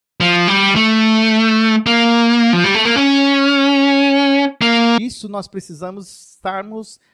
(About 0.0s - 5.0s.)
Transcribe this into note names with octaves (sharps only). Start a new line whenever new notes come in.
F3
G3
A3
A#3
F3
G3
A3
A#3
C#4
A#3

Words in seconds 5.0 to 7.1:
isso nós precisamos estarmos